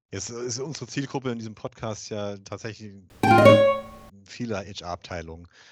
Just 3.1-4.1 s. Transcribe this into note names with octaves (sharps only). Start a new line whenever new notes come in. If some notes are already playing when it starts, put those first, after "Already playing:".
G5
F4
D#5
C#5